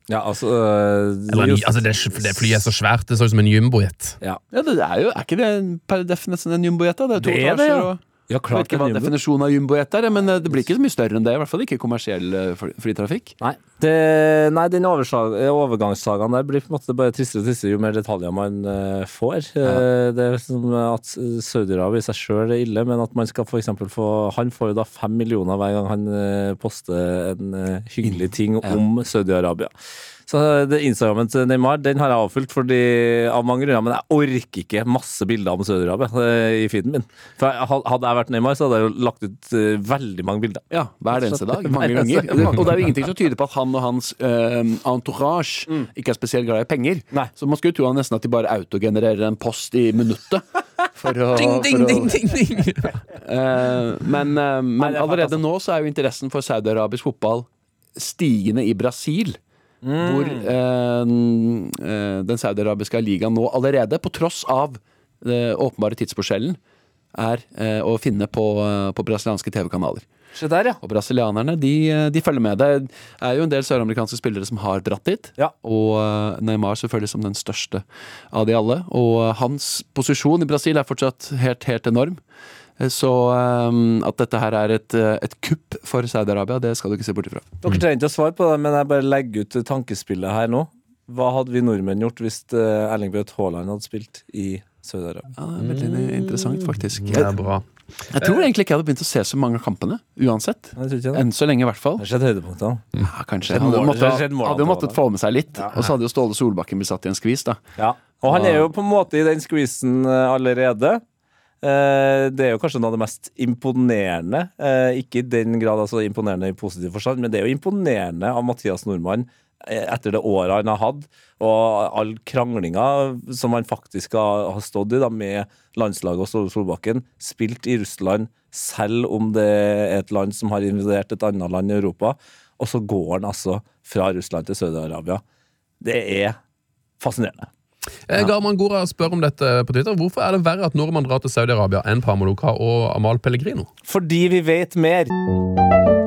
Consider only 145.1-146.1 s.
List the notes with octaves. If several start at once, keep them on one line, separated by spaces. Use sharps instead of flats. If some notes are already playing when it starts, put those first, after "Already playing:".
Already playing: F#3 A5
F#2
F#2 G5
E5
A3 D5